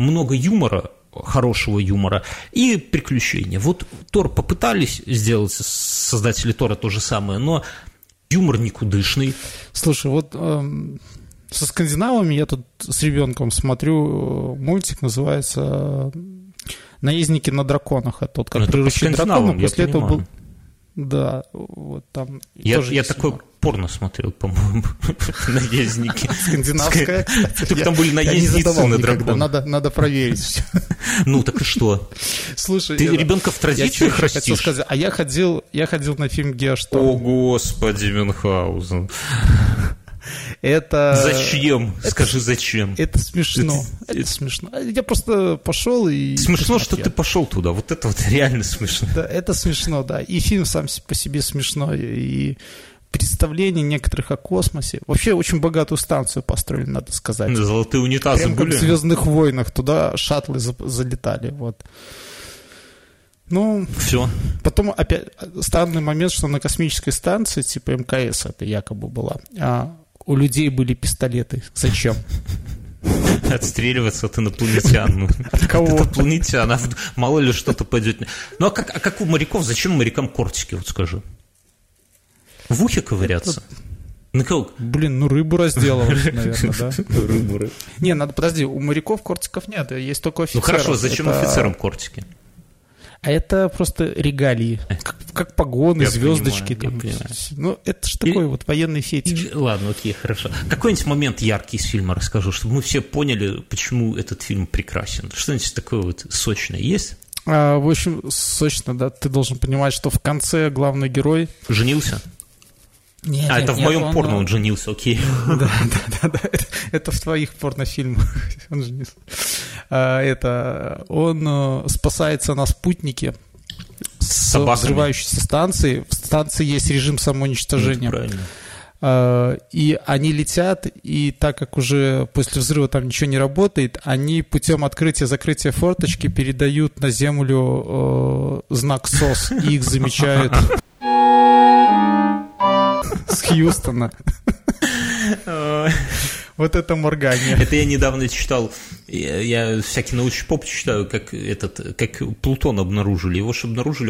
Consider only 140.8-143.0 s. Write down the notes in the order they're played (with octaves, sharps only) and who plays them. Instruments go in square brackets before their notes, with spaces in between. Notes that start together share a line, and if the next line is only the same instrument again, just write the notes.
[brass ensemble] B3 F#4 [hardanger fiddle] A#4 G#5
[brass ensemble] G#3 D4 D#4
[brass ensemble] C3 G3 [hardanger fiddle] D5 [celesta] B5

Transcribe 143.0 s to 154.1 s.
с Хьюстона. Вот это моргание. Это я недавно читал, я всякий научный поп читаю, как этот, как Плутон обнаружили. Его же обнаружили